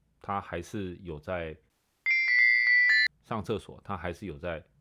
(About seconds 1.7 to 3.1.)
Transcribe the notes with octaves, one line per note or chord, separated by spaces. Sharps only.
C7
D7
B6
C7
B6
A6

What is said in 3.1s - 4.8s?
上厕所，他还是有在